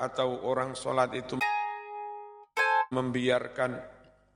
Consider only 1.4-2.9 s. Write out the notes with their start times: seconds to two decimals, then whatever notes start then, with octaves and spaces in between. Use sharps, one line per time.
1.41 G#4 A#5
2.57 A4 C5 G#5